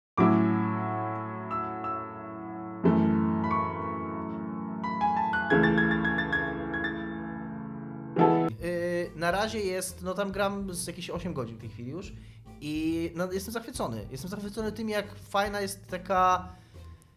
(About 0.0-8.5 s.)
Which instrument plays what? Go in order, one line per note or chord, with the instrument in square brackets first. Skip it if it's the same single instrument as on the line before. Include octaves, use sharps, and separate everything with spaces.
[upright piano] A2 F#3 C#4 E4 [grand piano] D6
[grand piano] E6
E6
[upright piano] F#2 E3 A3
[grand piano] B5
C#6
B5
G#5
A5
F#6
[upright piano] C#2 C#3 E3 A3 [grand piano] G#6
[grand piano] A6
G#6
A6
G#6
A6
G#6
G#6
A6
[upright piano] E3 G#3 B3 E4 A4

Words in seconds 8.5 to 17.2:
Yy, na razie jest, no tam gram z jakieś 8 godzin w tej chwili już i no, jestem zachwycony. Jestem zachwycony tym, jak fajna jest taka...